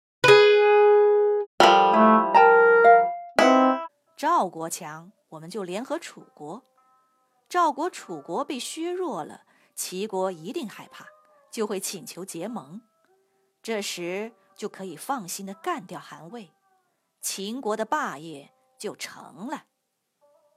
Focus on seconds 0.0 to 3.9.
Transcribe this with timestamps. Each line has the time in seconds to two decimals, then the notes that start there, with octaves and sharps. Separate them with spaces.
0.24 G#4 B4
1.60 F3 G3 A4 A#4 G5
1.93 A3 E4
2.34 A#4 G5 A5 A#5
2.84 F5
3.39 C4 D#4 E4 B4 F#5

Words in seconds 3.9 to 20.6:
赵国强，我们就联合楚国。赵国、楚国被削弱了，齐国一定害怕，就会请求结盟，这时就可以放心的干掉韩魏，秦国的霸业就成了。